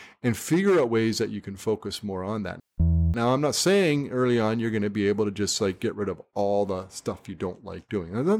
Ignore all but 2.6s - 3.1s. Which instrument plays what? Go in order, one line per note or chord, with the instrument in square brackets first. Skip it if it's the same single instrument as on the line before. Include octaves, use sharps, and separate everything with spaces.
[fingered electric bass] E2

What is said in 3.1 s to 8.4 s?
Now, I'm not saying early on you're going to be able to just like get rid of all the stuff you don't like doing.